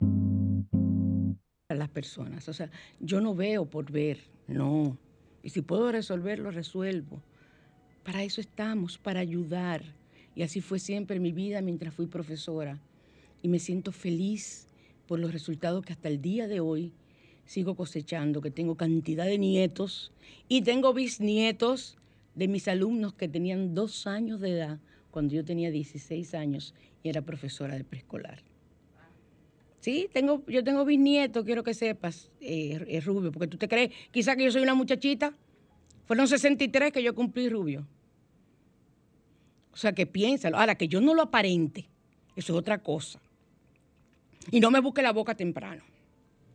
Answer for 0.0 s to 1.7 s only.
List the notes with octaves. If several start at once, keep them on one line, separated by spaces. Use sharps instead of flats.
G2 F3 G#3 C4
G2 F3 G#3 C4